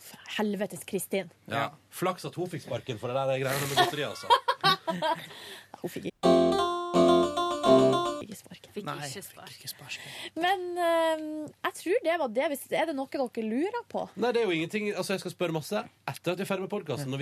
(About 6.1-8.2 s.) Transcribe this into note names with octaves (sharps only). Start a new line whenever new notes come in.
F2 F3 A3 G4
G4
F4
F2 F3 A3 D4
F4
D4
F4
D4
C2 C3 A3 F4
D4
F4
D4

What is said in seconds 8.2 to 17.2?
ikke sparken. Fikk Nei, ikke spark. Men uh, jeg tror det var det. Hvis, er det noe dere lurer på? Nei, det er jo ingenting Altså, jeg skal spørre masse etter at vi er ferdig med podkasten, når